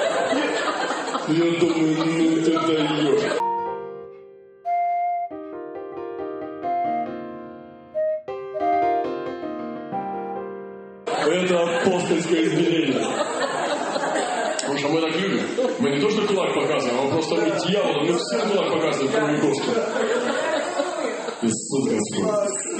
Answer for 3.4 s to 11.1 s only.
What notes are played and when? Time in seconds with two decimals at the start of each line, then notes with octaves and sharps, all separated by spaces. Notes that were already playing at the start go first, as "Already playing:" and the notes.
Already playing: G3 F4 A#4 A#5
3.58 A#4
3.66 G4 C5
4.65 F5
5.31 D#4 G4
5.52 F4 A#4
5.75 G4 C5
5.92 G4
5.97 F4 A#4
6.19 D#4 G4
6.41 D#4 G4
6.62 C4 F4 F5
6.84 A#3 D#4
7.06 C4 F4
7.95 D#5
8.28 G4 C5
8.54 D#5
8.60 D#4 G4 F5
8.73 G4
8.82 F4 A#4
9.04 C4 F4
9.26 C4 F4
9.42 A#3 D#4
9.59 A#3
9.76 A#3
9.92 G3 C4 G5
10.13 F4 A#4
10.36 G4 C5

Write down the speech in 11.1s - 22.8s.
Это апостольское измерение. Потому что мы так любим. Мы не то, что кулак показываем, а просто мы дьяволу, мы все кулак показываем, кроме Господа. Иисус Господь.